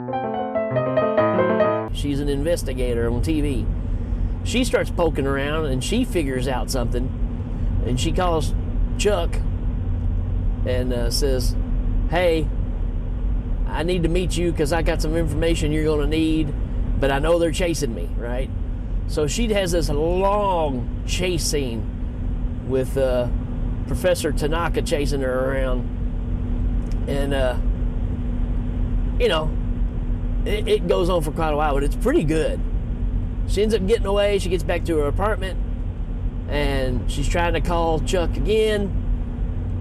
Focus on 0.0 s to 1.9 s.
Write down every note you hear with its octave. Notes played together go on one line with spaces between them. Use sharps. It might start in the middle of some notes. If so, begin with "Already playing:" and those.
Already playing: B2
C4 G5
A3
F#5
C4
A3 E5
C3
D#5
C4
A3 D#5
A2 D#5
F#3
C5
A3
A2 D#5